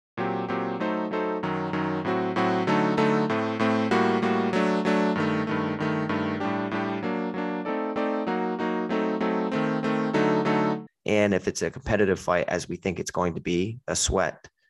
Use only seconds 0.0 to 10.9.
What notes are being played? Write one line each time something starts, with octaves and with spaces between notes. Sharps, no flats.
A#2 F#3 C4 G4
A#2 F#3 C4 G4
F#3 A3 D#4 A4 C5
F#3 A3 D#4 A4 C5
F#2 D#3 F#3
F#2 D#3 F#3
A2 F#3 C4 F#4
A2 F#3 C4 F#4
D3 F#3 A3 D#4 A4
D3 F#3 A3 D#4 A4
A2 A3 C4
A2 A3 C4
A2 G3 A#3 F#4
A2 G3 A#3 F#4
F#3 A3 D4
F#3 A3 D4
G2 D#3 A3
G2 D#3 A3
G2 D#3 A3
G2 D#3 A3
A2 G3 D4 G4
A2 G3 D4 G4
F#3 A#3 D4
F#3 A#3 D4
A3 C4 D#4 A4 D5
A3 C4 D#4 A4 D5
F#3 A#3 D#4 F#4
F#3 A#3 D#4 F#4
F#3 A3 C4 D#4 A4
F#3 A3 C4 D#4 A4
D#3 A3 C4
D#3 A3 C4
D3 F#3 A3 D#4 A4
D3 F#3 A3 D#4 A4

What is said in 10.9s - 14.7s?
And if it's a competitive fight, as we think it's going to be, a sweat,